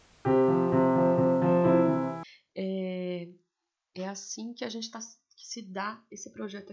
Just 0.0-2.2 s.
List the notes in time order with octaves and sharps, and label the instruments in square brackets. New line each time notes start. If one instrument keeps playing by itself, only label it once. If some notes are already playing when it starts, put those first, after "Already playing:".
[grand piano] C3 G4
F3
C3
F3
C3
F3
C3 E4
E3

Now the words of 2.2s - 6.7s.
é, é assim que a gente está se dá esse projeto